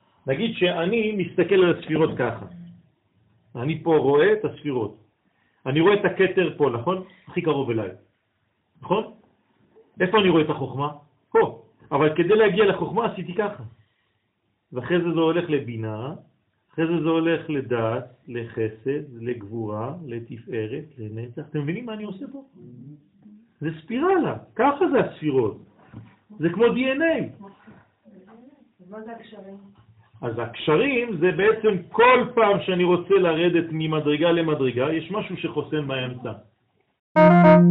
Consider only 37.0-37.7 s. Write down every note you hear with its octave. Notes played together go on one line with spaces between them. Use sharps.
F3 D#4
F4
D#4